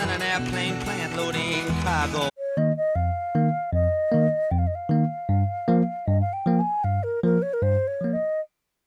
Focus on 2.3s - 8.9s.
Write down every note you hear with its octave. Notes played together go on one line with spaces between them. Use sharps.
C#5
D#3 A#3 D#5
D#5
F2 F5
D#3 A#3
F2 D#5
D#3 A#3
F2 G5
F5
D#5
F5
D#3 A#3
G2
F3 A#3
G2 D#5
F5
G5
F3 A#3
G#5
G2 F5
A#4
F3 A#3 A#4
C#5
A#4
G2 C5
C#5
F3 A#3
D#5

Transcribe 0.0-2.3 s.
in an airplane plant, loading cargo